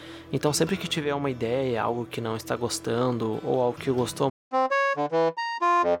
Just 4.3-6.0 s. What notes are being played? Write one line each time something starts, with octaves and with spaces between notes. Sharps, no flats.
C4
C#5
D3
E3
A#5
F4
F2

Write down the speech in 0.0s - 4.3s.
Então, sempre que tiver uma ideia, algo que não está gostando ou algo que gostou